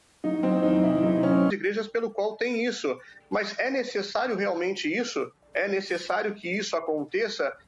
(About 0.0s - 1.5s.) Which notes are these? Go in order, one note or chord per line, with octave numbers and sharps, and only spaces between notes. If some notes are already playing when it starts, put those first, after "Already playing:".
F#3 D#4
F#3 C4
E2 D#4
C3 E4
F#3 D#4
C3 C#4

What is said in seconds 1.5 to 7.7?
igrejas pelo qual tem isso. Mas é necessário realmente isso? É necessário que isso aconteça?